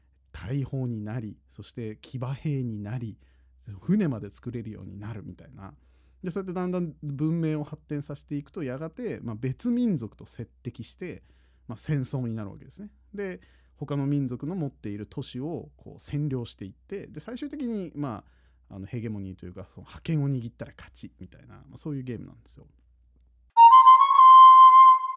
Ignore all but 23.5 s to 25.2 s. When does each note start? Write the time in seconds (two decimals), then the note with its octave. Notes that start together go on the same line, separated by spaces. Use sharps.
23.57 A#5
23.71 C6
23.85 C6
23.99 C#6
24.13 C#6
24.18 C6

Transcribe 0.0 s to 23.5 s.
大砲になりそして騎馬兵になり船まで作れるようになるみたいなでそうやってだんだん文明を発展させていくとやがて、まあ、別民族と接敵して、まあ、戦争になるわけですね。で他の民族の持っている都市をこう占領していってで最終的に、まあ、あのヘゲモニーというかその覇権を握ったら勝ちみたいな、まあ、そういうゲームなんですよ。